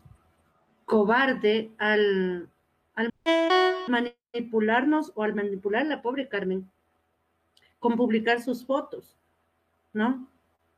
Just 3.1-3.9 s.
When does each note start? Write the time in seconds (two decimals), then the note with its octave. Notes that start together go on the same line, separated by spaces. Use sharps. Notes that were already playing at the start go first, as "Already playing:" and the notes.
3.26 E4
3.50 F#4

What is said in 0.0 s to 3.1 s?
cobarde al, al